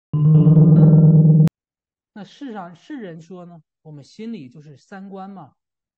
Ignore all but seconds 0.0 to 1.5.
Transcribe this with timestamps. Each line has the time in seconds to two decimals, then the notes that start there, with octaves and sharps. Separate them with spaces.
0.14 D3
0.25 D#3
0.35 D3 F3
0.46 D#3
0.56 D3 F3
0.76 D#3 G3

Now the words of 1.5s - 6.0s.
那世上世人说呢？我们心里就是三观嘛，